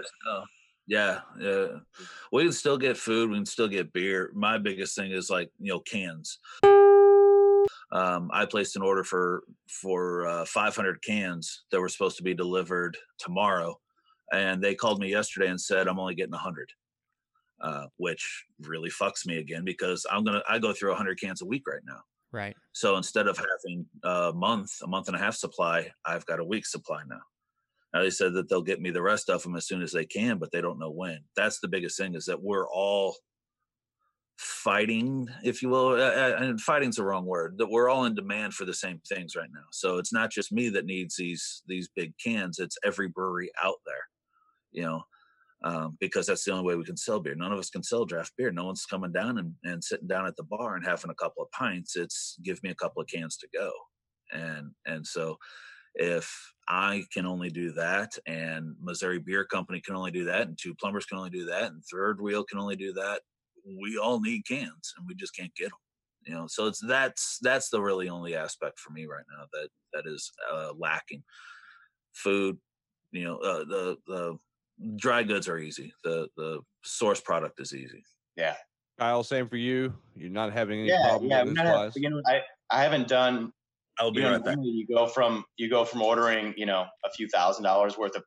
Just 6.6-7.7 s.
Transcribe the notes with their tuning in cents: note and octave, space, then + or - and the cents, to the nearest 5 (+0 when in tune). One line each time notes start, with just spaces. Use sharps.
G4 +40